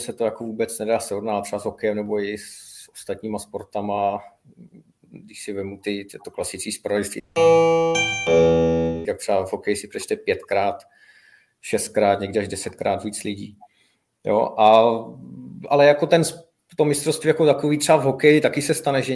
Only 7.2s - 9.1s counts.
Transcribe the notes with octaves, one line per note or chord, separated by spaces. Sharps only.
E3
G5
E2